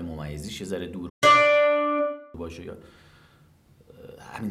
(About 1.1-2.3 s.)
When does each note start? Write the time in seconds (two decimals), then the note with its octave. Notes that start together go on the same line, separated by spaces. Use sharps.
1.23 D4 D5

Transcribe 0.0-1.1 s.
ممیزیش یه ذره دور